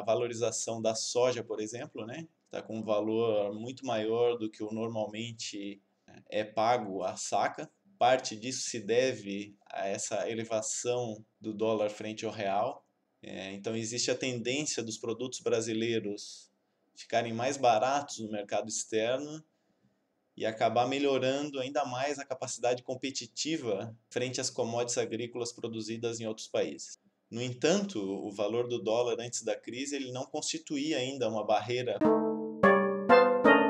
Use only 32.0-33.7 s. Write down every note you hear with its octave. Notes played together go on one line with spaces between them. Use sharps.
A3 D#4
G3 C#5 D5
B3 C5 F5 A5
A3 C#4 D4 A#4 D#5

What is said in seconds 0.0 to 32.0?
valorização da soja, por exemplo, né? Está com um valor muito maior do que o normalmente é pago a saca. Parte disso se deve a essa elevação do dólar frente ao real. É, então existe a tendência dos produtos brasileiros ficarem mais baratos no mercado externo e acabar melhorando ainda mais a capacidade competitiva frente às commodities agrícolas produzidas em outros países. No entanto, o valor do dólar antes da crise ele não constituía ainda uma barreira